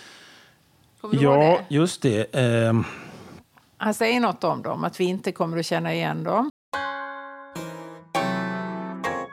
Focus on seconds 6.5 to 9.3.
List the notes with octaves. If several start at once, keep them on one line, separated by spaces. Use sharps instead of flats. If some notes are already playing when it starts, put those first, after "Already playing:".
C#4 C6 F#6 G6
E3 D#4 A#4 C5
C3 E3 F#3 A3 F4 C#5 G5
F2 C#3 G#3 A#3 C4 C#6 G#6